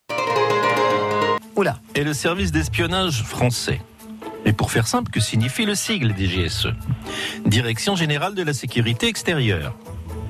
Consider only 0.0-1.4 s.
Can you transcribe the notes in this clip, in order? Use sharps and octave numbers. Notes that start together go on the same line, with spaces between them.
A#2 D5
C5
A#2 A#4
G#4 C5
G#3 G#4 C5
A#4 D5
A#2
G#4 C5
G#2
G#3
A#4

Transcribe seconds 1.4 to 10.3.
Oula. est le service d'espionnage français. Et pour faire simple, que signifie le sigle DGSE Direction générale de la sécurité extérieure.